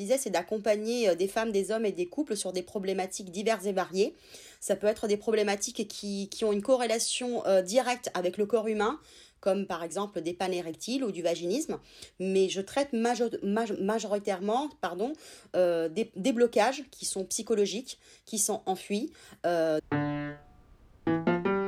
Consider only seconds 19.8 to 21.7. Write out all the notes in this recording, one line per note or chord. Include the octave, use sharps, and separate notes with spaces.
D3
E3
F3
G3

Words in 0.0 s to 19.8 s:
disais, c'est d'accompagner euh, des femmes, des hommes et des couples sur des problématiques diverses et variées. Ça peut être des problématiques qui ont une corrélation directe avec le corps humain, comme par exemple des pannes érectiles ou du vaginisme, mais je traite majoritairement pardon, euh, des, blocages qui sont psychologiques, qui sont enfuis, euh,